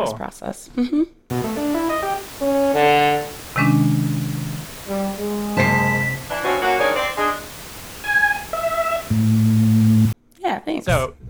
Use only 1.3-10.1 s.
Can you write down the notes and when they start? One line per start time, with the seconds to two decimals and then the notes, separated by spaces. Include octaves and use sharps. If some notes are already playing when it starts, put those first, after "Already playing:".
1.31 B2
1.44 A3
1.57 D4
1.74 E4
1.89 D#5
2.03 G4
2.41 C#4
2.74 D3
3.56 C3 D#3 G#3 C#4 D4
4.88 G3
5.18 G#3
5.57 F#1 C3 C5 A5 B6 C7
6.30 E3 D4
6.44 G2 B2 C4 C#4 F#4
6.62 F#3 A#3 C#4 F#4
6.79 G2 D#3 G#3 C#4 C#5 D5
6.96 C4 D5
7.17 G#3 D4
8.04 G#5
8.53 E5
9.10 A2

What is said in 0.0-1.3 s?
This process. Mm-hmm.